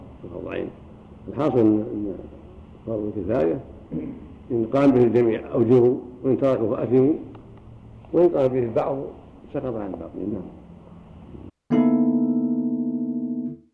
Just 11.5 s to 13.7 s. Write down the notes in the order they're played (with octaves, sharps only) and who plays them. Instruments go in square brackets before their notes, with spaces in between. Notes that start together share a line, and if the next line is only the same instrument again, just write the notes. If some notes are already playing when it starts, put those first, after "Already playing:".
[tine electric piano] D3 A#3 B3 D#4 E4 A4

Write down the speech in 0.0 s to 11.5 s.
فرض عين الحاصل أن فرض الكفاية إن قام به الجميع أوجروا وإن تركوا فأثموا وإن قام به البعض سقط عن الباقي نعم.